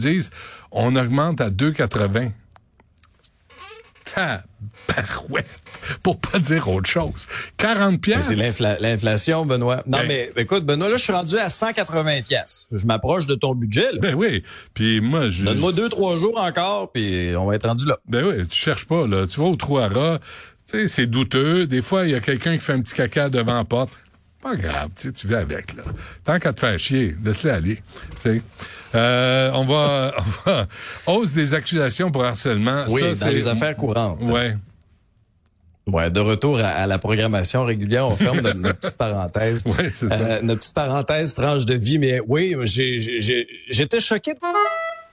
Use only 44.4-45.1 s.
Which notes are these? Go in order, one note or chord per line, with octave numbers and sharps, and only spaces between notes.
F4
G#4
E5